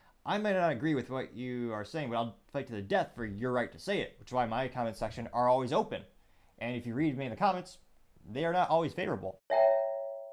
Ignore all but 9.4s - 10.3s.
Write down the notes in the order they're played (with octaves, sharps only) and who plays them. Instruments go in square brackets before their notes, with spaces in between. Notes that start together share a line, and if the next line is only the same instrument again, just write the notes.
[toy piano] C#5 E5 G5 A#5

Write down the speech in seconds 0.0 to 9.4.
I might not agree with what you are saying, but I'll fight to the death for your right to say it, which is why my comment section are always open. And if you read me in the comments, they are not always favorable.